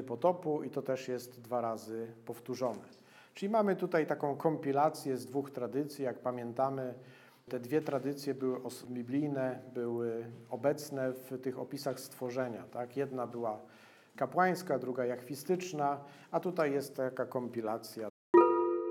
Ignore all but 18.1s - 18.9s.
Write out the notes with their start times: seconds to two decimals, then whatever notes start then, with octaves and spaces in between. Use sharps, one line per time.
18.34 F4
18.37 A4
18.41 B4